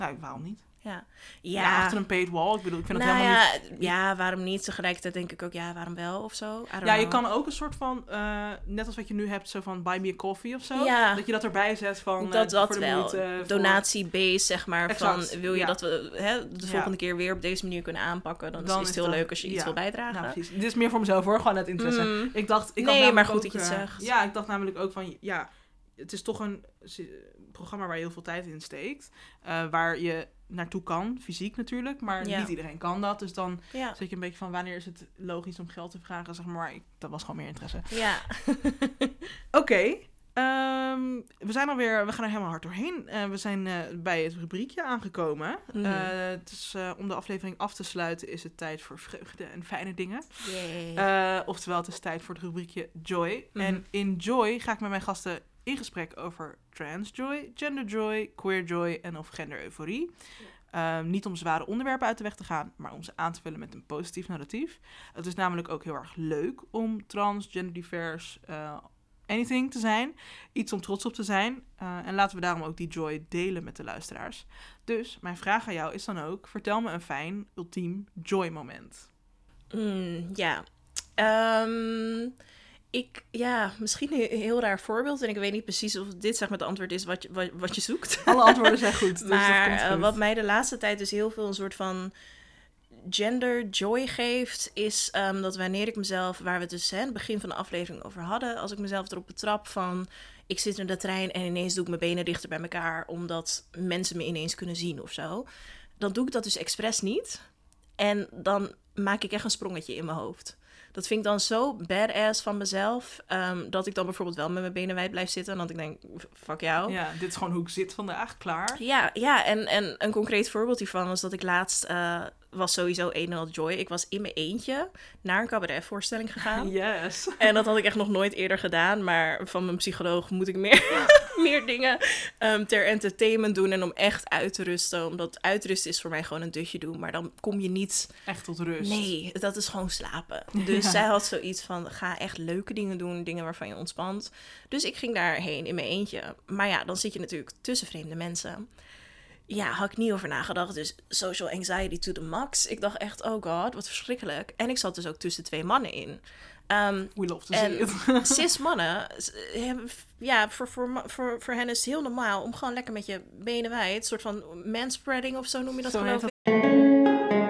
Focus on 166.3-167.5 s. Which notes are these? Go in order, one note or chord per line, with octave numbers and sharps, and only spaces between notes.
A3
C#4
G#4
G#3